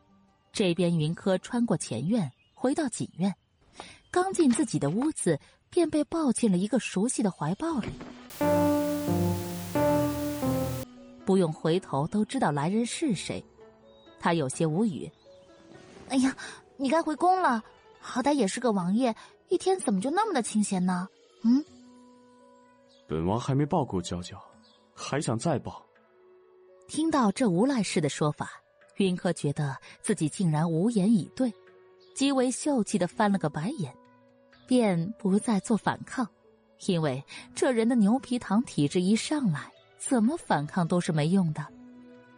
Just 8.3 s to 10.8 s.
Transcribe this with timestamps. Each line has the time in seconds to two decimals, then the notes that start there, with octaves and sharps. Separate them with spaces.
8.41 G2 F3 D4
9.08 G2 F3
9.75 E2 B2 D4
10.42 E2 B2 C4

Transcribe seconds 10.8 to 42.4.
不用回头都知道来人是谁。他有些无语。哎呀，你该回宫了，好歹也是个王爷，一天怎么就那么的清闲呢？嗯，本王还没抱过娇娇，还想再抱。听到这无赖式的说法，云柯觉得自己竟然无言以对。极为秀气的翻了个白眼，便不再做反抗，因为这人的牛皮糖体质一上来，怎么反抗都是没用的。